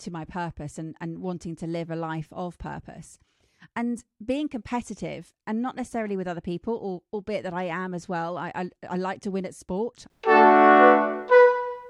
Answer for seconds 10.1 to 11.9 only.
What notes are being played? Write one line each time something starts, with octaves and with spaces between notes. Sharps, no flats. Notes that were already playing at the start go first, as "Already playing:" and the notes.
A3 D4 F#4 A4
B4
B4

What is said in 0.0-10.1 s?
to my purpose and, and wanting to live a life of purpose. And being competitive and not necessarily with other people or, albeit that i am as well i i, I like to win at sport